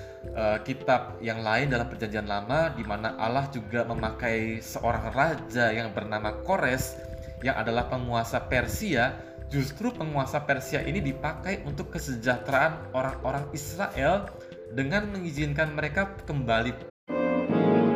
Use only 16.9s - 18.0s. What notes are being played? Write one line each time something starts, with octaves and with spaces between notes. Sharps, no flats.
F2 B3 D4 C5
A2 E3 F#3 G#3 A#3 C#4 D#4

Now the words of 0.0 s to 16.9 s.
uh, kitab yang lain dalam perjanjian lama di mana Allah juga memakai seorang raja yang bernama Kores yang adalah penguasa Persia justru penguasa Persia ini dipakai untuk kesejahteraan orang-orang Israel dengan mengizinkan mereka kembali